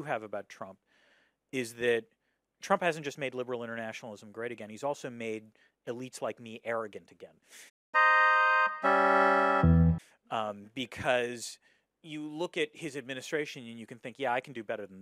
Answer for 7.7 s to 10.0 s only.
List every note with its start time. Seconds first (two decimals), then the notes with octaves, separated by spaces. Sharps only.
7.94 C5 D#5 A#5
8.83 G3 C#4 E5
9.63 E2 E3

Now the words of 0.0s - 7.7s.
have about Trump, is that Trump hasn't just made liberal internationalism great again; he's also made elites like me arrogant again,